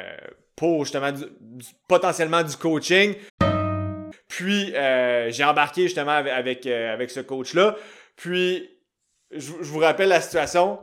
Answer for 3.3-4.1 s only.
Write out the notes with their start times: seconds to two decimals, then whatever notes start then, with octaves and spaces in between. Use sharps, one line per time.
3.41 G2 F#3 D#4 D#5 E5